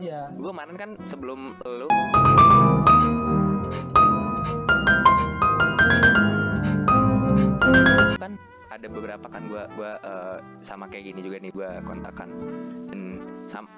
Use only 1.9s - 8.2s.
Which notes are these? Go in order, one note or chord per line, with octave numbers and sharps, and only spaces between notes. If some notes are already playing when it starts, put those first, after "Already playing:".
Already playing: G#5
G1 F2 C3 D#3 D#6
D#6
D6
C2 C3 D#3 G#3 D6
D#2 D#3 A#3 D#6
D#2 D#3 G3 A#3
F1 F2 C3
D#2 D3 G#3 D#6
A#1 G#2 D#3 A#3
C2 C3 D#3 G3 F6
G6
F1 D#2 D#3 C6
G#1 G#2 D#3 D#6
F6
F2 C3 D#3 A#3 G6
G#6
G6
G#1 G#2 D#3 G#3 F6
D2 D3 G3
A#1 G#2 G3 C4 D#6
D2 C3 G3
A#1 G#2 F3 G#3 C4 F6
G6
G#6
F6